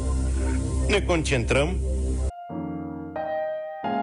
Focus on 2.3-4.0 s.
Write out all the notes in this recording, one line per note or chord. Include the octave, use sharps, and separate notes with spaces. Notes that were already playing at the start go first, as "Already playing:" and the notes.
Already playing: F5
F2 D#3 A#3 C#4
D#5 G5
A#2 G#3 C#4 F5 G#5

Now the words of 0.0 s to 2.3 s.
Ne concentrăm